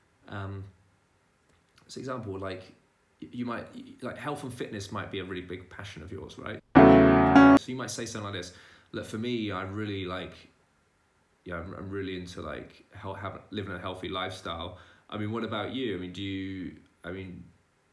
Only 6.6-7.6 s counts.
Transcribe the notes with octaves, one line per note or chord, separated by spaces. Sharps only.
E2 C#3 F#3 A3
C#4